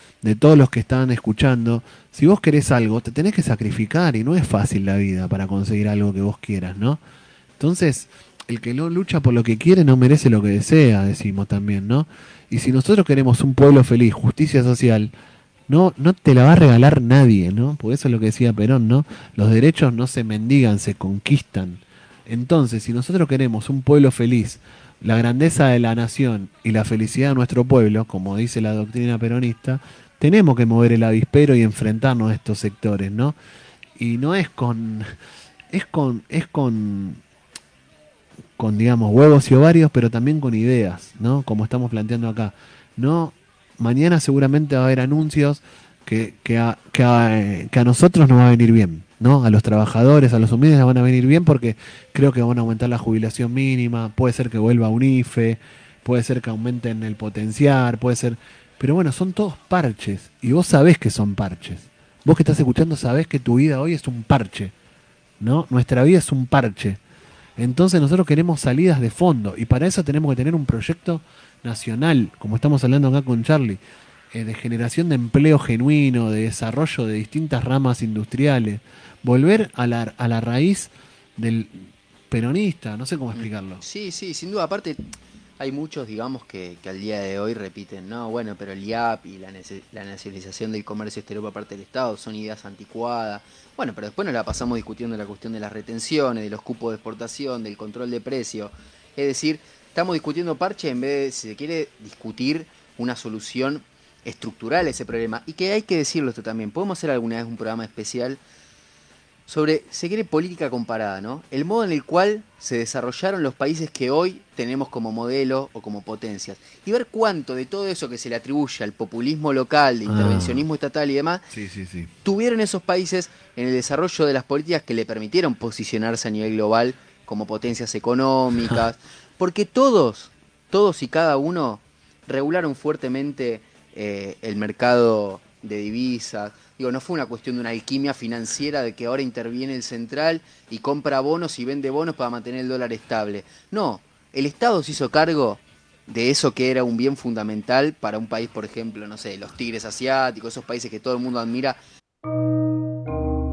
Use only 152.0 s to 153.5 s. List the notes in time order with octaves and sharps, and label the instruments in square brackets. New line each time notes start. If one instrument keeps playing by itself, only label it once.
[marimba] B2 [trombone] D#4
[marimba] D2 C4 [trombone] D#3